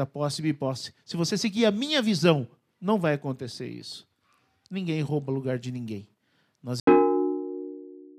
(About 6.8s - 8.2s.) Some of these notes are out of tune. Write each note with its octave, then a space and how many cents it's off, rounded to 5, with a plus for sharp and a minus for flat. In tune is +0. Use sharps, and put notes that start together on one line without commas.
D4 +0 F#4 -30 A#4 -10